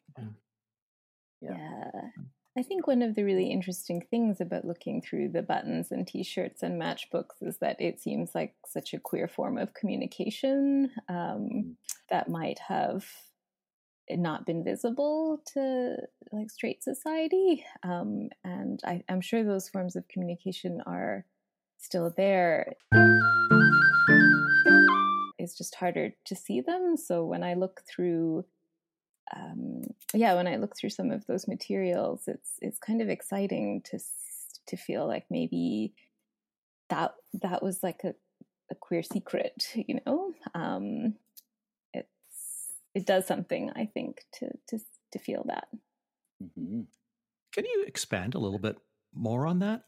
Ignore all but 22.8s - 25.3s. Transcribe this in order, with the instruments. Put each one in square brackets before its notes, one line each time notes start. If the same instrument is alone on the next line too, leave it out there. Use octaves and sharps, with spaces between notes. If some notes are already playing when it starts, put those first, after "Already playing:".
[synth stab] A2 A3 F4 [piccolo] G6
[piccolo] F6
[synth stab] D3 F3 A3 [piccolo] F6
[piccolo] G6
F6
G6
F6
[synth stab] D3 F3 A3 D4 [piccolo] A6
[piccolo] G6
F6
G6
[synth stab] G3 D4 F4 [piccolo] G6
[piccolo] C6
D6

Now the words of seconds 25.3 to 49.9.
It's just harder to see them. So when i look through um, yeah when i look through some of those materials it's it's kind of exciting to to feel like maybe that that was like a, a queer secret you know? Um, it's it does something i think to to to feel that Mm-hmm. Can you expand a little bit more on that?